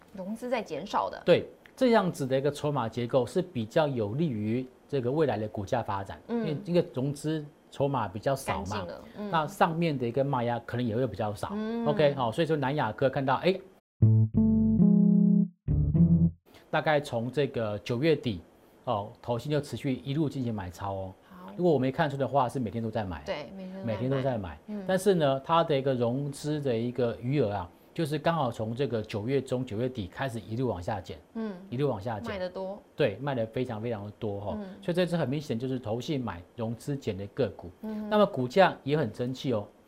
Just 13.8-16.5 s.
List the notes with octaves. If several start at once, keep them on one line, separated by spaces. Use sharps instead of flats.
A2 A3
G1 A3
F3 G#3
G#1 D2
F1 E3 F3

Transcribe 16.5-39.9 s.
大概从这个九月底，哦，投信就持续一路进行买超哦。如果我没看出的话，是每天都在买，对，每天每天都在买。嗯，但是呢，它的一个融资的一个余额啊，就是刚好从这个九月中、九月底开始一路往下减，嗯，一路往下减，卖的多，对，卖的非常非常的多哈。所以这次很明显就是投信买融资减的个股，嗯，那么股价也很争气哦。